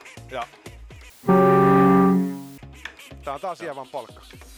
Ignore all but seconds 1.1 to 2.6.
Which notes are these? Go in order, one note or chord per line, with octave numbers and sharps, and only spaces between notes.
C#3 F#3 G4